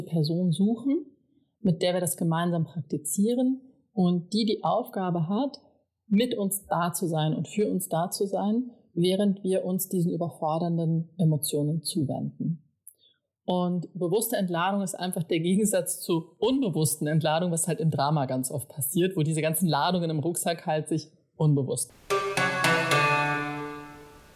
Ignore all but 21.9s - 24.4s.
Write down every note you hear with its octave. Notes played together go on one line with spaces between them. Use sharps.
G3
F#3
E3
D3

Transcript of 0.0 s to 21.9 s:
Person suchen, mit der wir das gemeinsam praktizieren und die die Aufgabe hat, mit uns da zu sein und für uns da zu sein, während wir uns diesen überfordernden Emotionen zuwenden. Und bewusste Entladung ist einfach der Gegensatz zu unbewussten Entladung, was halt im Drama ganz oft passiert, wo diese ganzen Ladungen im Rucksack halt sich unbewusst